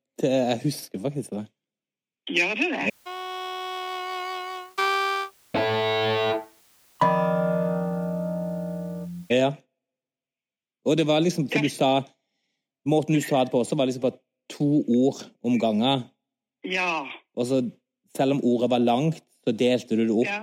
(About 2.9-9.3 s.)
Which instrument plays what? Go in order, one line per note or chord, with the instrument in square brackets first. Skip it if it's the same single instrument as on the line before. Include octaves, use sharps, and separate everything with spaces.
[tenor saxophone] F#4
G4
[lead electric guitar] E4 A4
[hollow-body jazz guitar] F2 B5 [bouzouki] D#3 D4